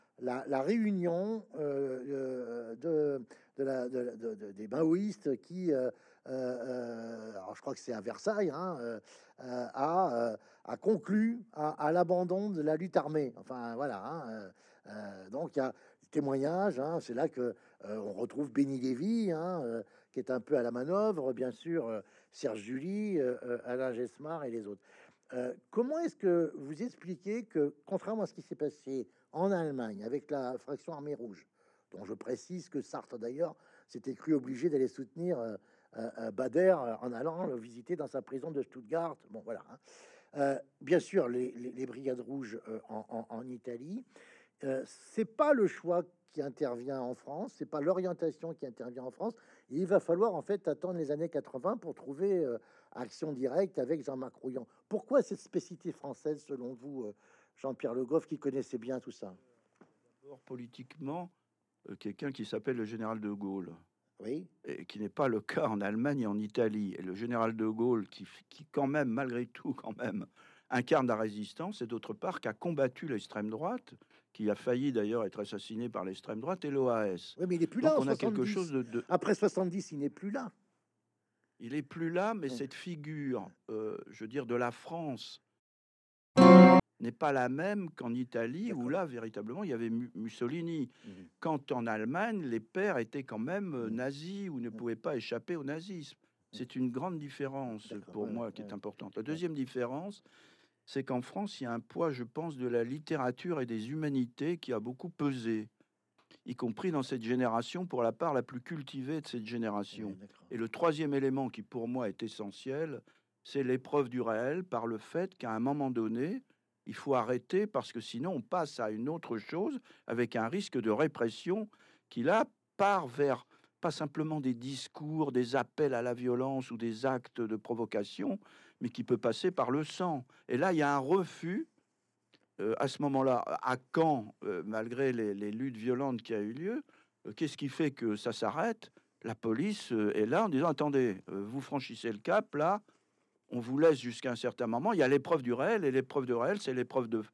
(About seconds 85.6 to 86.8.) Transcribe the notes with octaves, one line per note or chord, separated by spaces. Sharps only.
F#3 C4 F4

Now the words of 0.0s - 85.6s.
la, réunion euh, de, de, la, des maoïstes qui, alors je crois que c'est à Versailles, hein, a, a, conclu à, l'abandon de la lutte armée. Enfin voilà. Hein, donc il y a Hein, c'est là que on retrouve Béni Lévy, hein, qui est un peu à la manœuvre, bien sûr, euh, Serge Julie, euh, euh, Alain Gesmar et les autres. comment est-ce que vous expliquez que, contrairement à ce qui s'est passé en Allemagne avec la fraction armée rouge, dont je précise que Sartre d'ailleurs s'était cru obligé d'aller soutenir Bader en allant le visiter dans sa prison de Stuttgart. Bon, voilà. Hein. bien sûr, les, brigades rouges en, Italie, c'est pas le choix qui intervient en France, c'est pas l'orientation qui intervient en France. il va falloir en fait attendre les années 80 pour trouver euh, action directe avec Jean-Marc Rouillon. Pourquoi cette spécificité française selon vous, euh, Jean-Pierre Le Goff, qui connaissait bien tout ça? D'abord politiquement, euh, quelqu'un qui s'appelle le général de Gaulle. Oui. Et qui n'est pas le cas en Allemagne et en Italie. Et le général de Gaulle, qui, qui quand même, malgré tout, quand même, incarne la résistance, et d'autre part, qui a combattu l'extrême droite, qui a failli d'ailleurs être assassiné par l'extrême droite et l'OAS. Oui, mais il est plus là. on a quelque chose de, Après 70, il n'est plus là. Il est plus là, mais cette figure, euh, je veux dire, de la France